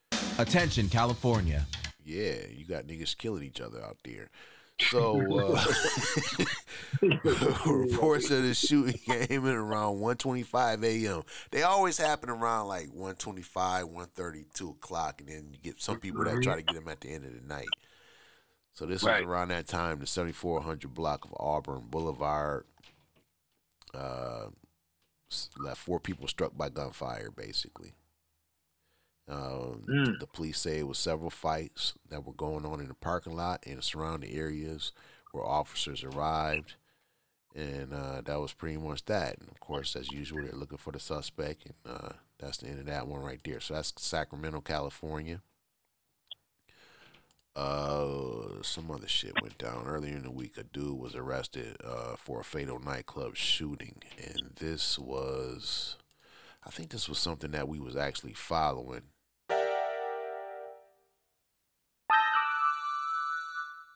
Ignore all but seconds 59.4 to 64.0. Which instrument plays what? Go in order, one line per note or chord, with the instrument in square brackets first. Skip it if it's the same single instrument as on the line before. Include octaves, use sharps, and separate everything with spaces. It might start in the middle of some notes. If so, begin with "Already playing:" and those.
[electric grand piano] G4 A#4 D5 E5 F#5 G5
[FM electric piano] A5 D#6 E6 G6 A#6
D6 E6 F#6